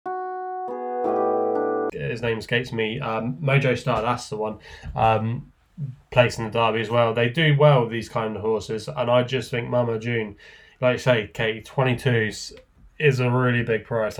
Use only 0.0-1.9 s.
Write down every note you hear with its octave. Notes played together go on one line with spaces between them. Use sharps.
F#4
B3 G#4
A2 G4 B4 D#5
G4
D4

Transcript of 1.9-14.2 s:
His name escapes me. Um, Mojo Star. That's the one. Um, place in the derby as well. They do well these kind of horses, and I just think Mama June, like I say, Kate, twenty twos is a really big price.